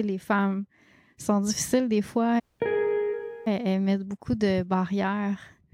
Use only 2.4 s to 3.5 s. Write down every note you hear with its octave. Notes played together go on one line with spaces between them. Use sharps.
G#4 A#4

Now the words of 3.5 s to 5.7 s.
Elles, mettent beaucoup de barrières